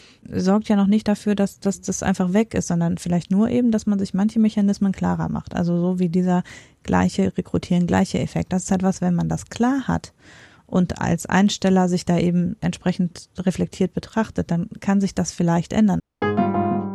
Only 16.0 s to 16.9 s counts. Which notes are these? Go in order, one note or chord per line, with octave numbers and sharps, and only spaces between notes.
G#2 G#4
G3 F4
G#2 F4
G3